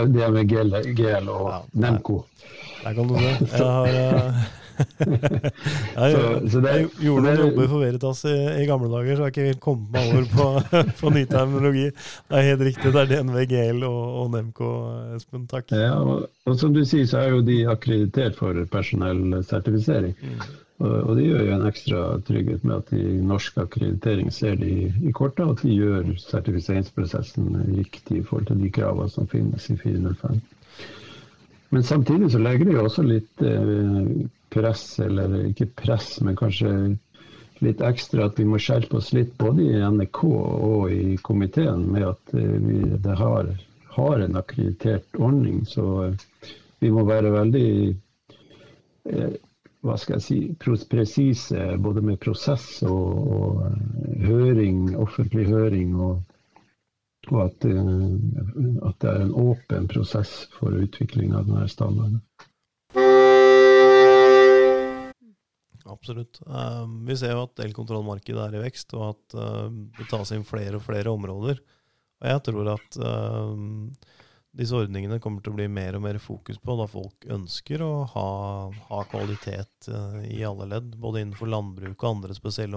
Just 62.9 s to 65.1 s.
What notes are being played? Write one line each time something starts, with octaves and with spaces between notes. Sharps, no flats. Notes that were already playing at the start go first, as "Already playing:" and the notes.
C4 G4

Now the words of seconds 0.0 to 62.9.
er, det er VGL, GL og ja, Nemco. Der kan du se. Jeg har uh, jeg, så, så det, jeg gjorde noen jobber for Veritas i, i, gamle dager, så jeg har ikke helt kommet meg over på, på ny terminologi. Det er helt riktig, det er DNVGL og, og Nemco, Espen. Takk. Ja, og, og, som du sier, så er jo de akkreditert for personellsertifisering. Mm. Og det gjør jo en ekstra trygghet med at i norsk akkreditering ser de i kortet, at de gjør sertifiseringsprosessen riktig i forhold til de kravene som finnes i 405. Men samtidig så legger det jo også litt eh, press, eller ikke press, men kanskje litt ekstra at vi må skjerpe oss litt både i NRK og i komiteen med at eh, vi det har, har en akkreditert ordning. Så eh, vi må være veldig hva skal jeg si, presise både med prosess og, og eh, høring, offentlig høring, og, og at, eh, at, det er en åpen prosess for utvikling av denne standarden.